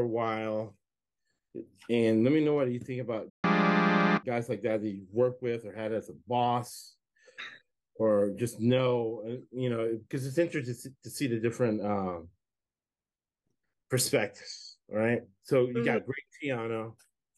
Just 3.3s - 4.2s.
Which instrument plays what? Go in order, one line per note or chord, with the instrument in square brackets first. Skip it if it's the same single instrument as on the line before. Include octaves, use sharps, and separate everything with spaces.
[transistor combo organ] F3 G3 G#3 D4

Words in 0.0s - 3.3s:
a while. And let me know what you think about